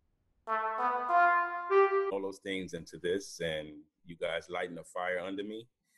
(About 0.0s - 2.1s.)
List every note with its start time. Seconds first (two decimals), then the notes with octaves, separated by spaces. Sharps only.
0.48 A3
0.79 B3
1.09 F4
1.70 G4